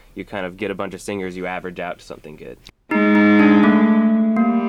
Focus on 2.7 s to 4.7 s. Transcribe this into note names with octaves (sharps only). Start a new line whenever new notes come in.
G#3 D#4
D#4
D4
A3
G3 A#3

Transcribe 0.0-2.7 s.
you kind of get a bunch of singers, you average out to something good.